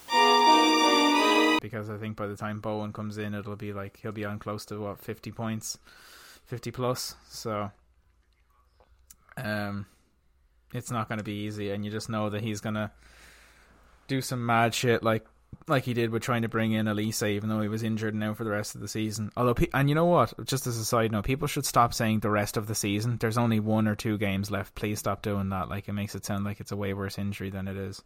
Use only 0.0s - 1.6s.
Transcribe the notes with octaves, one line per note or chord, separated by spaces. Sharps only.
B3 F4 G#4 A#5 D6
A#3 D#4 F#4 A#5 D6
B3 D4 F#4
A#3 D#4 G#4 B5 D#6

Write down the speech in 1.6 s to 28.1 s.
Because I think by the time Bowen comes in, it'll be like he'll be on close to what fifty points, fifty plus. So, um, it's not gonna be easy, and you just know that he's gonna do some mad shit like like he did with trying to bring in Olise, even though he was injured now for the rest of the season. Although, and you know what? Just as a side note, people should stop saying the rest of the season. There's only one or two games left. Please stop doing that. Like it makes it sound like it's a way worse injury than it is.